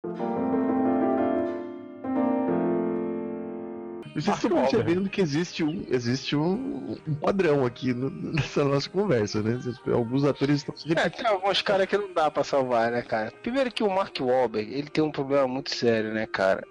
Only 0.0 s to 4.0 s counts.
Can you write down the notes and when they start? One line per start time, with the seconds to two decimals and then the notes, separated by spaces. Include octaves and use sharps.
0.04 F3 A3
0.19 G3 A#3
0.36 A3 C4
0.52 A3 C4
0.68 C4 E4
0.84 D4 F4
1.01 E4 G4
1.17 D4 F4
2.04 C4
2.15 A#3 D4
2.48 F3 A3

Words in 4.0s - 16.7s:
Vocês estão percebendo que existe um, existe um, um padrão aqui no- nessa nossa conversa, né? Alguns atores estão se É, tem alguns caras que não dá pra salvar, né, cara? Primeiro que o Mark Wahlberg, ele tem um problema muito sério, né, cara?